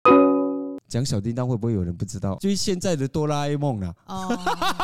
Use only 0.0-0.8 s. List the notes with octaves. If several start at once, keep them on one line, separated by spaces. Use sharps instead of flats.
C#4 F#4 B4 D#6